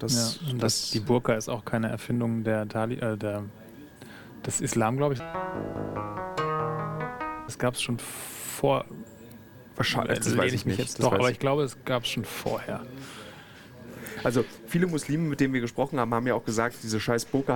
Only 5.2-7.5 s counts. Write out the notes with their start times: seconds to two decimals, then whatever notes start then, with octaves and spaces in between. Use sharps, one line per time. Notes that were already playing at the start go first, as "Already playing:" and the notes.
Already playing: E3
5.34 F#3
5.55 G#1
5.76 G#1
5.96 G#2
6.17 F#3
6.37 D#3 D#4
6.59 A#2
6.79 G#3
7.00 B3
7.21 D#4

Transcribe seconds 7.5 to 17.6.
Das gab es schon vor. Wahrscheinlich, das weiß ich mich nicht. Jetzt doch, aber ich glaube, es gab es schon vorher. Also viele Muslime, mit denen wir gesprochen haben, haben ja auch gesagt, diese scheiß Boka